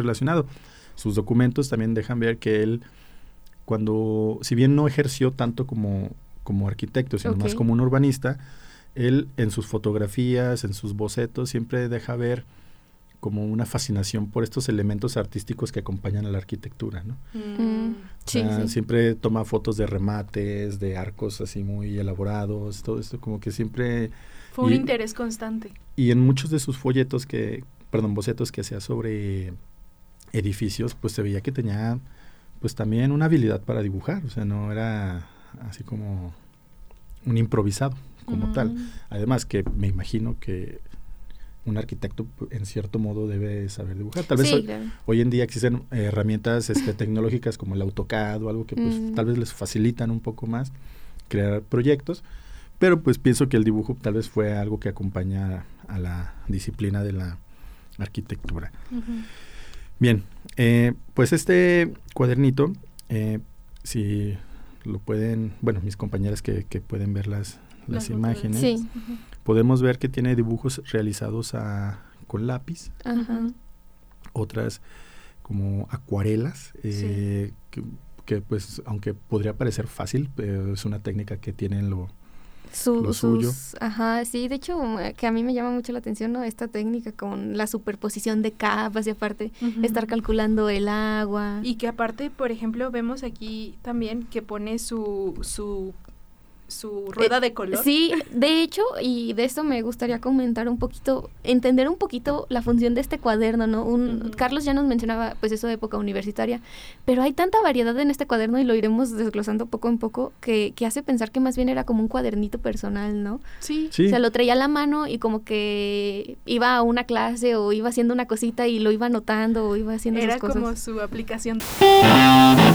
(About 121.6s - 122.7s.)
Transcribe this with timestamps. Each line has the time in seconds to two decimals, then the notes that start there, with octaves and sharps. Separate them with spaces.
121.82 G4
122.03 B1 A2
122.15 C3
122.57 E2 A2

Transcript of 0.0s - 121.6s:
relacionado. Sus documentos también dejan ver que él, cuando, si bien no ejerció tanto como, como arquitecto, sino más como un urbanista, él en sus fotografías, en sus bocetos, siempre deja ver como una fascinación por estos elementos artísticos que acompañan a la arquitectura, ¿no? Mm. sí, Siempre toma fotos de remates, de arcos así muy elaborados, todo esto como que siempre... Fue un interés constante. Y en muchos de sus folletos que, perdón, bocetos que hacía sobre edificios, pues se veía que tenía pues también una habilidad para dibujar, o sea, no era así como un improvisado como tal. Además que me imagino que un arquitecto en cierto modo debe saber dibujar. Tal vez hoy, en día existen eh, herramientas este, tecnológicas como el AutoCAD o algo que pues, mm. tal vez les facilitan un poco más crear proyectos, pero pues pienso que el dibujo tal vez fue algo que acompaña a la disciplina de la arquitectura. Bien, eh, pues este cuadernito, eh, si lo pueden, bueno, mis compañeras que, que pueden ver las, las, imágenes, podemos ver que tiene dibujos realizados a, con lápiz, otras como acuarelas, eh, que, pues aunque podría parecer fácil, es una técnica que tienen lo, su, suyo. ajá, sí, de hecho, que a mí me llama mucho la atención, ¿no? Esta técnica con la superposición de capas y aparte estar calculando el agua. Y que aparte, por ejemplo, vemos aquí también que pone su, su su rueda de color. Sí, de hecho, y de esto me gustaría comentar un poquito, entender un poquito la función de este cuaderno, ¿no? Un, Carlos ya nos mencionaba, pues, eso de época universitaria, pero hay tanta variedad en este cuaderno y lo iremos desglosando poco en poco que, que hace pensar que más bien era como un cuadernito personal, ¿no? Sí. sí. O sea, lo traía a la mano y como que iba a una clase o iba haciendo una cosita y lo iba anotando o iba haciendo Era como su aplicación